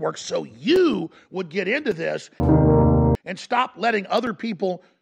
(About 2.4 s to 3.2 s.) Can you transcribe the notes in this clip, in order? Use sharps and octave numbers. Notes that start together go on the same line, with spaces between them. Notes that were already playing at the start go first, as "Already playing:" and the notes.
Already playing: F1 D#2
D#3
A#3
D#2